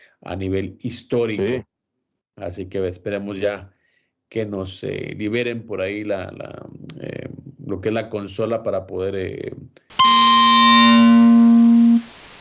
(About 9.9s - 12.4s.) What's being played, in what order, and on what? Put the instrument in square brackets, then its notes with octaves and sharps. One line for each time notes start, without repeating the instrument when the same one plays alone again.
[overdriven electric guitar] A#3 C6